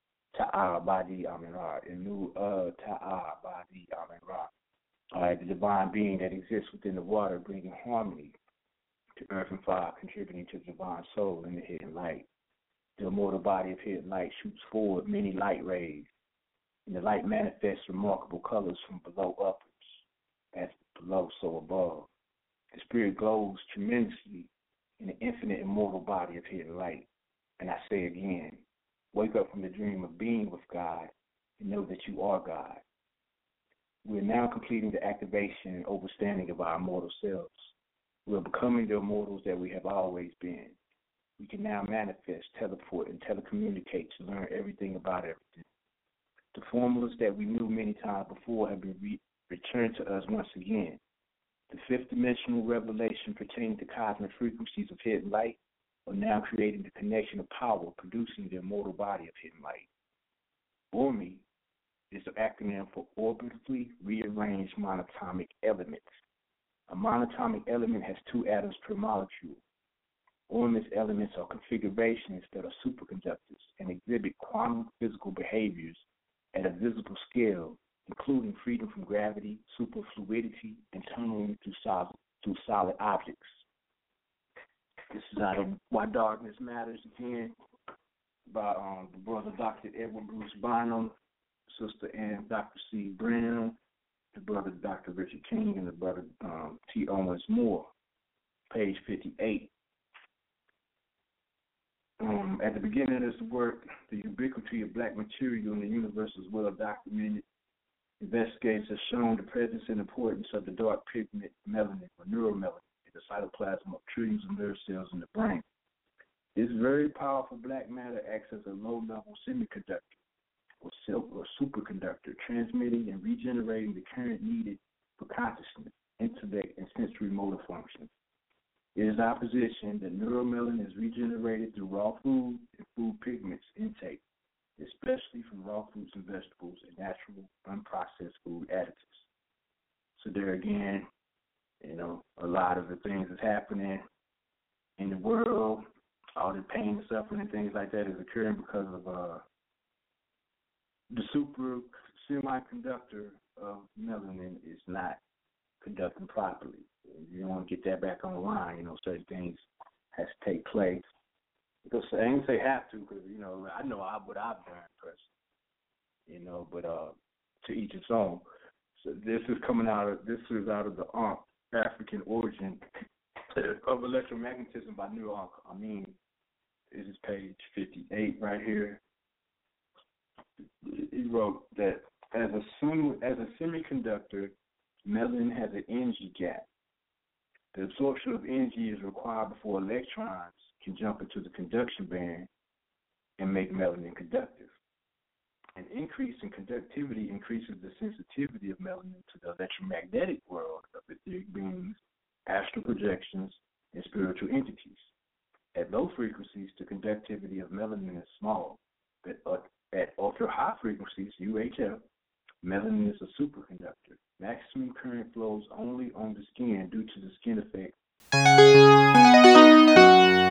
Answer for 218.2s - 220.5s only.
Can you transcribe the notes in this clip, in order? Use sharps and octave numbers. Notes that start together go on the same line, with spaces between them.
C#3 G#5
F#5
G#4 G#5
C#3
B3 G#5
F#5
D#5
F#4 F#5
B3 D#4 D#5
D#5
F#2 F#4 F#5